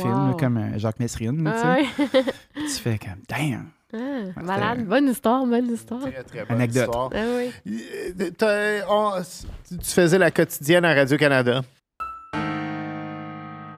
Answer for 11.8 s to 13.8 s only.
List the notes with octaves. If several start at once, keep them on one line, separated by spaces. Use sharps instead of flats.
E6
G#2 D#3 A3 A4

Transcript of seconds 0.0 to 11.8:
films, là, comme euh, Jacques Messrine. là, tu. Ah, fais comme, damn! Ah, malade. Bonne histoire, bonne histoire. Très, très bonne Anecdote. histoire. Ah oui. Euh, on- tu faisais la quotidienne à Radio-Canada.